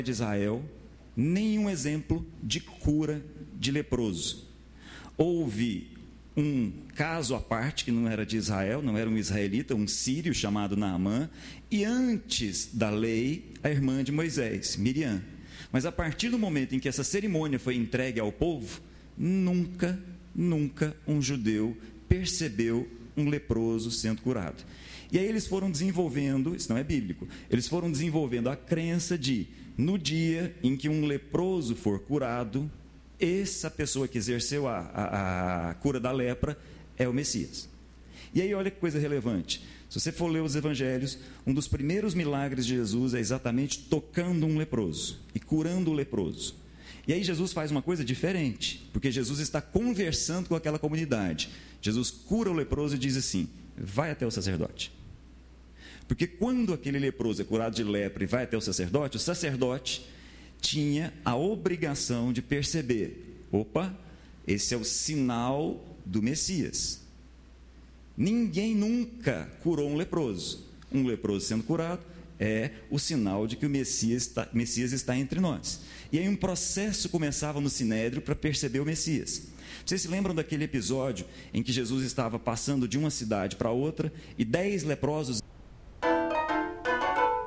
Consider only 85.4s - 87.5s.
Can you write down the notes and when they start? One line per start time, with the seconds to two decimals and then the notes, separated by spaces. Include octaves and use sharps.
86.03 B3 D4 E4 G4
86.30 D#5 A#5
86.48 D#4 F4 A4
86.85 B3 F4 B4
87.01 D4 F#4 C#5 F#5
87.16 A4 B4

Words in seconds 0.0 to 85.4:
de Israel nenhum exemplo de cura de leproso. Houve um caso à parte, que não era de Israel, não era um israelita, um sírio chamado Naamã, e antes da lei, a irmã de Moisés, Miriam. Mas a partir do momento em que essa cerimônia foi entregue ao povo, nunca, nunca um judeu percebeu um leproso sendo curado. E aí eles foram desenvolvendo, isso não é bíblico, eles foram desenvolvendo a crença de, no dia em que um leproso for curado, essa pessoa que exerceu a, a, a cura da lepra é o Messias. E aí olha que coisa relevante. Se você for ler os evangelhos, um dos primeiros milagres de Jesus é exatamente tocando um leproso e curando o leproso. E aí Jesus faz uma coisa diferente, porque Jesus está conversando com aquela comunidade. Jesus cura o leproso e diz assim: vai até o sacerdote. Porque quando aquele leproso é curado de lepra e vai até o sacerdote, o sacerdote tinha a obrigação de perceber: opa, esse é o sinal do Messias. Ninguém nunca curou um leproso. Um leproso sendo curado é o sinal de que o Messias está, Messias está entre nós. E aí um processo começava no Sinédrio para perceber o Messias. Vocês se lembram daquele episódio em que Jesus estava passando de uma cidade para outra e dez leprosos